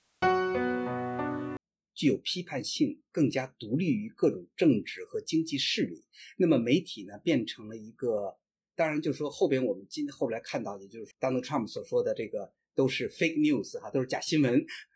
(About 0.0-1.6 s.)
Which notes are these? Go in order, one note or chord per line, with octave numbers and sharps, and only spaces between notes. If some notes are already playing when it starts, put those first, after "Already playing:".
F#3 F#4 F#5
B3
B2
D4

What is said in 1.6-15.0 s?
具有批判性，更加独立于各种政治和经济势力。那么媒体呢，变成了一个，当然就是说后边我们今后来看到，也就是 Donald Trump 所说的这个都是 fake news 哈，都是假新闻。